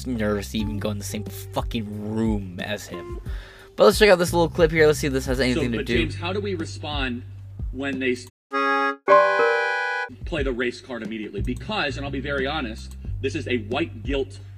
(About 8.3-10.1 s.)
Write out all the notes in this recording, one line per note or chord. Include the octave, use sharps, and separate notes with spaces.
C#4 G#4
G4 B4 D5 G5 G#5 C6
A#4